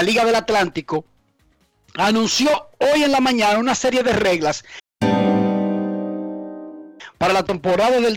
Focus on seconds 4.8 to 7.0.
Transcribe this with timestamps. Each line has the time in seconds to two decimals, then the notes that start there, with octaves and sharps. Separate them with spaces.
5.01 G3 B3 C4 D4 D#4 G4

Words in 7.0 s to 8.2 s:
para la temporada del